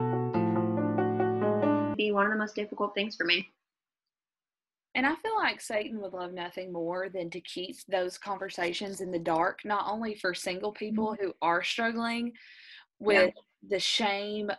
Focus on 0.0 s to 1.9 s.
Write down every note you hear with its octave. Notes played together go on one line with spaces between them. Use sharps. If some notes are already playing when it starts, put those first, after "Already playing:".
Already playing: B2 F#4 A4
F#4
A2 F3
F3
D4
F#4
F#4
G#3
D4